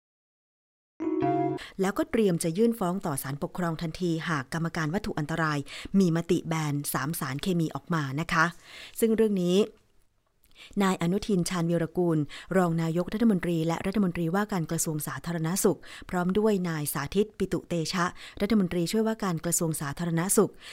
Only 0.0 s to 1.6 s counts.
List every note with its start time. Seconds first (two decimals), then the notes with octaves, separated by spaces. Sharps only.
1.00 D#4 E4 F#4
1.22 C#3 F5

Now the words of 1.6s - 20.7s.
แล้วก็เตรียมจะยื่นฟ้องต่อศาลปกครองทันที หากกรรมการวัตถุอันตราย มีมติแบน 3 สารเคมีออกมานะคะ ซึ่งเรื่องนี้นายอนุทินชาญวีรกูลรองนายกรัฐมนตรี และรัฐมนตรีว่าการกระทรวงสาธารณสุขพร้อมด้วยนายสาธิตปิตุเตชะรัฐมนตรีช่วยว่าการกระทรวงสาธารณสุข